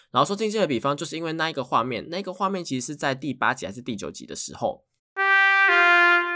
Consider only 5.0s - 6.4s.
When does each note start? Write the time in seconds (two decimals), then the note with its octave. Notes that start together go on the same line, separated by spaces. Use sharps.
5.19 G4
5.69 F4